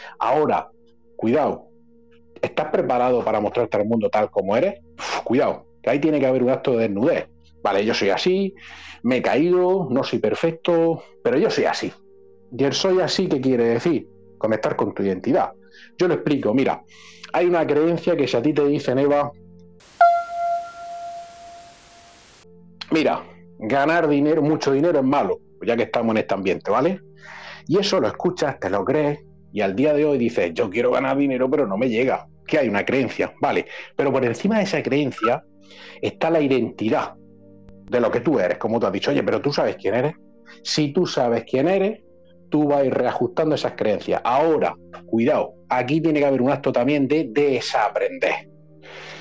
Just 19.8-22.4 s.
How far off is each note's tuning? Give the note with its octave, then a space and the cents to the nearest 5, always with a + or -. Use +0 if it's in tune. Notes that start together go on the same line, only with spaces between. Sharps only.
F5 -25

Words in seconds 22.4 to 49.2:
mira, ganar dinero, mucho dinero es malo, ya que estamos en este ambiente, ¿vale? Y eso lo escuchas, te lo crees, y al día de hoy dices, yo quiero ganar dinero, pero no me llega. Que hay una creencia, ¿vale? Pero por encima de esa creencia está la identidad de lo que tú eres, como tú has dicho, oye, pero tú sabes quién eres. Si tú sabes quién eres, tú vas a ir reajustando esas creencias. Ahora, cuidado, aquí tiene que haber un acto también de desaprender.